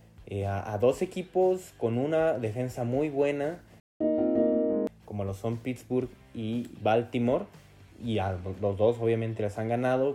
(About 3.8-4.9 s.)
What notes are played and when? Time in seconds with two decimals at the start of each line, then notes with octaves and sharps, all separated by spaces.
4.00 A#3 D#4
4.18 C4 F4
4.35 A#3 D#4
4.52 A#3
4.70 G#3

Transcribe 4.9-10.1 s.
como lo son Pittsburgh y Baltimore, y a los dos obviamente les han ganado.